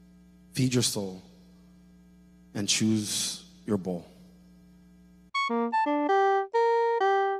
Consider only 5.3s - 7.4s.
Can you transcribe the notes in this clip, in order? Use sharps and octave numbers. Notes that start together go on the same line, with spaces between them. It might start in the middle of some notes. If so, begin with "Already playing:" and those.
C#6
A#3
A5
D4
G4
A#4
G4